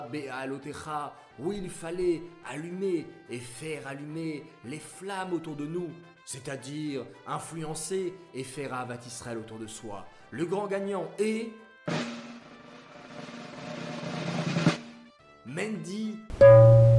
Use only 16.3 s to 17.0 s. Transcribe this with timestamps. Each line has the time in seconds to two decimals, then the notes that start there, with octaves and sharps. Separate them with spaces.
16.41 A#2 C#5